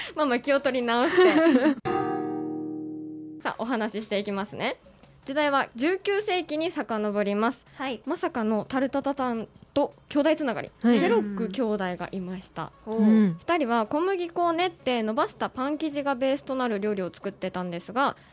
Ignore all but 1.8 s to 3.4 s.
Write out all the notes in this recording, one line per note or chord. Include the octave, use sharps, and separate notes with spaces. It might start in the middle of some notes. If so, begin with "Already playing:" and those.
A#2 D#3 F#3 G4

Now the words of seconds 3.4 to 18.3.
さあお話ししていきますね。時代は19世紀に遡ります。はい。まさかのタルタタタンと兄弟つながり、はい。ケロック兄弟がいました。おー。うん。2人は小麦粉を練って伸ばしたパン生地がベースとなる料理を作ってたんですが